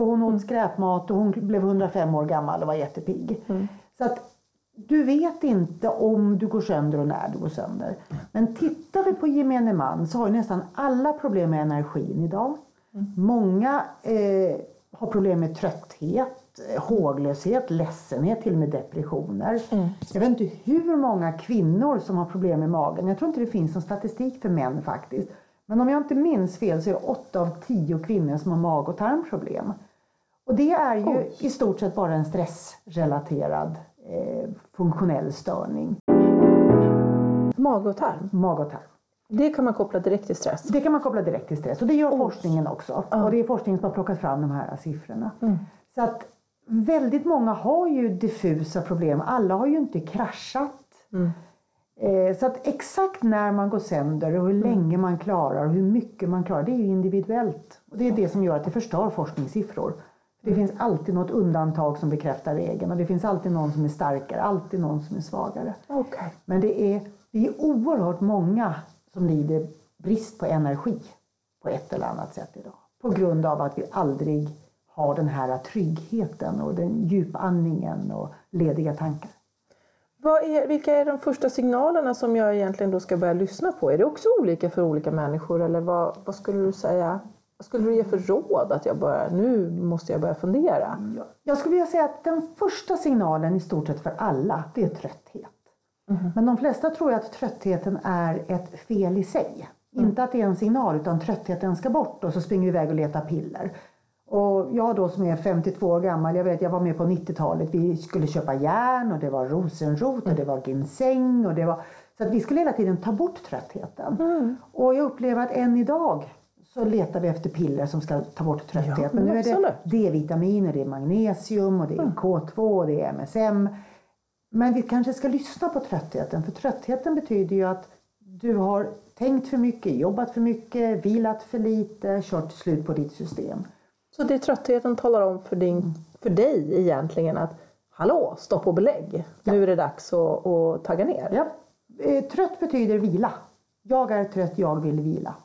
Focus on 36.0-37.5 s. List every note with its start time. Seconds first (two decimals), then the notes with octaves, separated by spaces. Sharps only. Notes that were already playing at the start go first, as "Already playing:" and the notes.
36.08 F3 G#3 B3 D4 G4
36.38 F3 G#3 B3 D4 G4
36.69 B2 G#3 B3 E4 G#4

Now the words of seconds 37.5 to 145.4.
Mage och tarm. Mag och tarm. Det kan man koppla direkt till stress. Det kan man koppla direkt till stress och det gör forskningen också. Och det är forskningen som har plockat fram de här siffrorna. Så att väldigt många har ju diffusa problem. Alla har ju inte kraschat. Eh, Så att exakt när man går sönder och hur länge man klarar och hur mycket man klarar, det är ju individuellt. Och det är det som gör att det förstör forskningssiffror. Det finns alltid något undantag som bekräftar regeln och det finns alltid någon som är starkare, alltid någon som är svagare. Okej. Men det är, det är oerhört många som lider brist på energi på ett eller annat sätt idag. På grund av att vi aldrig har den här tryggheten och den djupandningen och lediga tankar. Är, vilka är de första signalerna som jag egentligen då ska börja lyssna på? Är det också olika för olika människor eller vad, vad skulle du säga? Vad skulle du ge för råd att jag börjar, nu måste jag börja fundera? Jag skulle vilja säga att den första signalen i stort sett för alla, det är trötthet. Men de flesta tror att tröttheten är ett fel i sig. Inte att det är en signal utan tröttheten ska bort och så springer vi iväg och letar piller. Och jag då som är 52 år gammal, jag vet jag var med på 90-talet. Vi skulle köpa järn och det var rosenrot och det var ginseng och det var... Så att vi skulle hela tiden ta bort tröttheten. Och jag upplever att än idag så letar vi efter piller som ska ta bort trötthet. Ja, men nu är det. D-vitaminer, det är magnesium och det är K2 och det är MSM. Men vi kanske ska lyssna på tröttheten för tröttheten betyder ju att du har tänkt för mycket, jobbat för mycket, vilat för lite, kört slut på ditt system. Så det tröttheten talar om för, din, för dig egentligen att Hallå, stopp och belägg! Nu är det dags att, att tagga ner. Ja. Eh, Trött betyder vila. Jag är trött, jag vill vila.